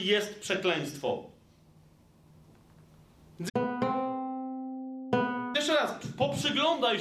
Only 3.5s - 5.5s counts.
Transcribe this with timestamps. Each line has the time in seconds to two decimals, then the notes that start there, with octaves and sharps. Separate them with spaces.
3.55 B3
3.82 C4
5.13 B3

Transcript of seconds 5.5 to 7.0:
jeszcze raz, poprzyglądaj